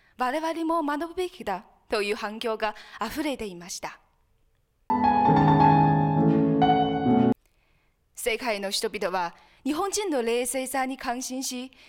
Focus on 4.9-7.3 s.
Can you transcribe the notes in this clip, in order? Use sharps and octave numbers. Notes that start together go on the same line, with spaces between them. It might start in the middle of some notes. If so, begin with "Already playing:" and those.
Already playing: G#3 B3 A5 B5
G#5
D#3 G#3 C#4 A5
A5
A5
G#5
E3 A3 C#4
F#5
B2 A3 C#4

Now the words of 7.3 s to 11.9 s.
世界の人々は日本人の冷静さに感心し、